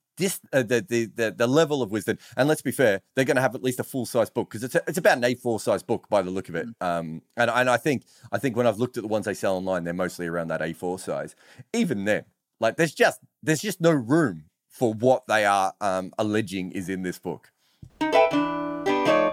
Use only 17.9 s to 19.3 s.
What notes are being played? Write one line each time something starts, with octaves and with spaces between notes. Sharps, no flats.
D#4
A4 B4 E5 G5
E3 D4
B3 D4 G4
F3 A3 D#4 A4 C#5 D5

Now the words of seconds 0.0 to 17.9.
dis, uh, the, the, the, the level of Wisden, and let's be fair, they're going to have at least a full size book because it's, a, it's about an A4 size book by the look of it. Um, and, and I think, I think when I've looked at the ones they sell online, they're mostly around that A4 size. Even then, like there's just, there's just no room for what they are um, alleging is in this book.